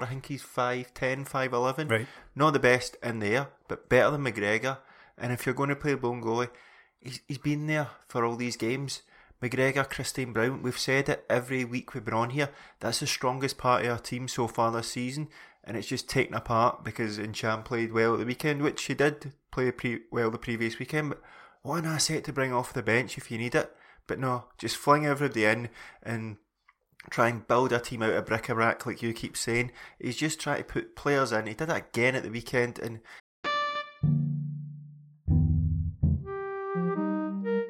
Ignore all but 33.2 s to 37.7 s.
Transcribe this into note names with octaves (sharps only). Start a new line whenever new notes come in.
D5
D3 F3 A#3
D1 F2 D#3 B3
E2 C#3 E3 G#3
G4
F3
G3 D#4
A#4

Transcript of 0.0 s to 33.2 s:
I think he's 5'10", 5'11". Right. Not the best in there, but better than McGregor. And if you're going to play Bolingoli, he's, he's been there for all these games. McGregor, Christine Brown, we've said it every week we've been on here. That's the strongest part of our team so far this season. And it's just taken apart because Ntcham played well at the weekend, which he did play pre- well the previous weekend. But what an asset to bring off the bench if you need it. But no, just fling everybody in and try and build a team out of bric-a-brac like you keep saying. He's just trying to put players in. He did that again at the weekend and